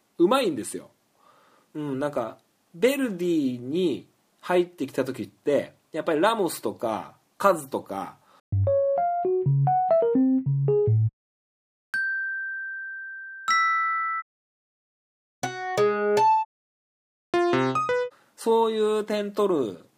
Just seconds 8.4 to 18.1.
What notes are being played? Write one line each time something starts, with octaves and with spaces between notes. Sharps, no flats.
G2
C#5
F5
F#4
C#3
F#5
E5
A#4
C4
C#3
G#4
A2
G6
E6 B6
F#4
G#3
A5
F4
C3
D#6
B4